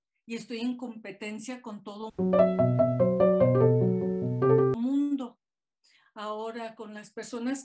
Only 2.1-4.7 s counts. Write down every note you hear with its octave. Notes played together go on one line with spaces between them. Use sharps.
F#3
D5
F#3 E5
B2 E5
B2 E5
F#3 C5
F#3 D5
B2 C5
G4
B2 A4
F#3
F#3
B2
C3 G4
A4
G4